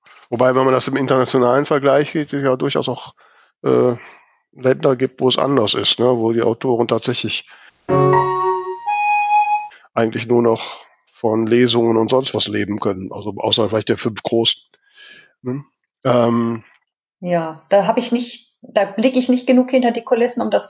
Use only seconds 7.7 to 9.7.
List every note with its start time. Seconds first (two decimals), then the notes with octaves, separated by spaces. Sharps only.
7.89 C#3 F#3 F#4
8.13 A#5
8.87 G#5